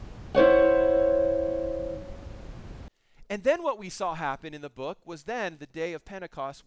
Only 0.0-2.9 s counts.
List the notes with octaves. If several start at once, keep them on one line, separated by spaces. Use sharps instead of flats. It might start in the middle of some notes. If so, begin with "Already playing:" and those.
E4 C5 C#5 F#5